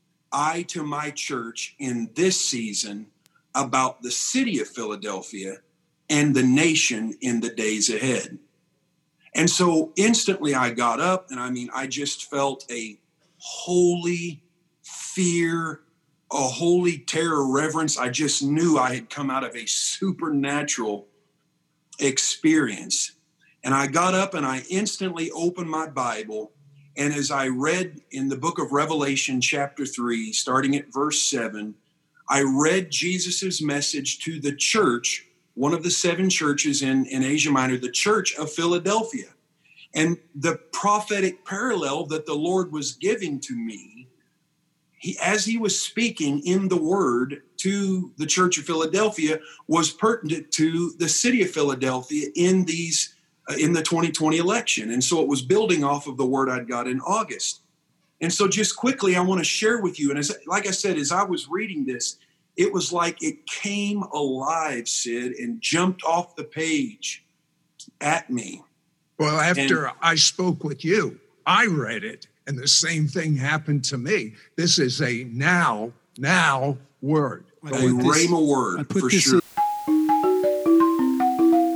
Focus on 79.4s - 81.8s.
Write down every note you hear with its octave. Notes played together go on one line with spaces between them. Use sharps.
G#5
D#4
G#5
F#4
D5
E4
C6
C4
F#5
E4
F5